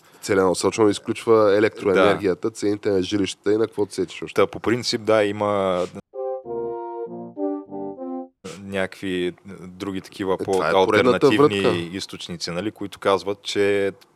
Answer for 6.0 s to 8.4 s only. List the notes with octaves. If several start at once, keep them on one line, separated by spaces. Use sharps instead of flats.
G4 C5
D2 C3 A#3 F4 A#4
A#2 F3 A#3
D4 G4
G2 D3 G3 A#3 D4 G4
C4 F4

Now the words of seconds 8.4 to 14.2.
някакви други такива е по-алтернативни врътка. източници, нали, които казват, че